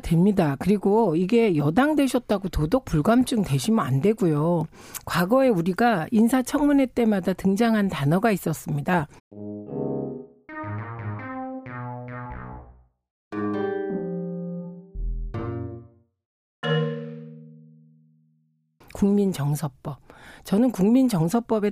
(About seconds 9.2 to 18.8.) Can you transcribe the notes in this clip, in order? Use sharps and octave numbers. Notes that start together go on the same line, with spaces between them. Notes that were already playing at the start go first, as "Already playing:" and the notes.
G#2
C#2 D#3 B3 G4 G#4
D#4
G#2
A#2
G#2
C4
B2
B2
B1
G#2
G3
F3
E1
F#2 A#2
D#3 A#3 A#4 C#5 D5